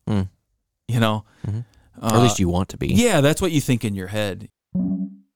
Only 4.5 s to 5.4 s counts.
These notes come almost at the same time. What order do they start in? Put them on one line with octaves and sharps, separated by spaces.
F#3 B3 C#4 G3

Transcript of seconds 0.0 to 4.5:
Mm. You know, Mhm. Uh, or at least you want to be. yeah, that's what you think in your head.